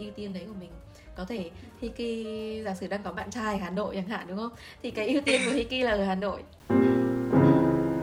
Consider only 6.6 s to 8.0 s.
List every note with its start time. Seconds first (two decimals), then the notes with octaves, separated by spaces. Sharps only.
6.69 A#2 G3 C4
7.31 C#2 C#3 E3 G#3 C4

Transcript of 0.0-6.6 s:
ưu tiên đấy của mình. Có thể Hiki, giả sử đang có bạn trai ở Hà Nội chẳng hạn, đúng không? Thì cái ưu tiên của Hiki là ở Hà Nội